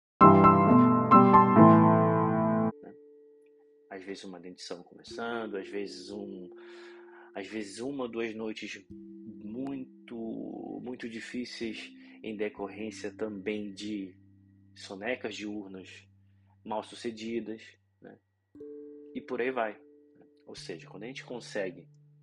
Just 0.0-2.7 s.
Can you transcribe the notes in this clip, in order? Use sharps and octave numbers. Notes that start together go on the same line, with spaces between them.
G2 E3 G3 C6 E6
C6 E6
B2 A3
B2 G3 C6 E6
A5 C6
A2 E3